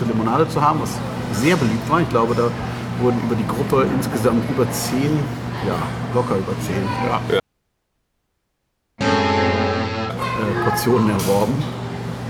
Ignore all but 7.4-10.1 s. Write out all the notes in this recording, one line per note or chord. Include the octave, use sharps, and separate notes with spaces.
F#2 A2 G#3 C4 C#4